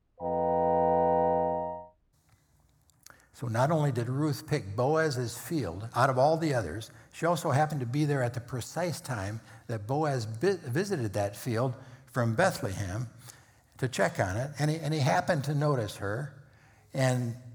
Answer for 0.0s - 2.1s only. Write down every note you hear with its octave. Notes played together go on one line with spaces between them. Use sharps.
F2 B4 D#5 F5 G5 A#5